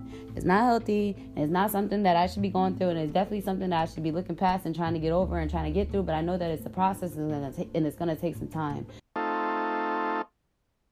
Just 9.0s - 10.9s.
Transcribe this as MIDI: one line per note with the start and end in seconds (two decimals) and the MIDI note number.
9.16 10.22 57
9.16 10.22 60
9.16 10.22 63
9.16 10.22 65
9.16 10.22 69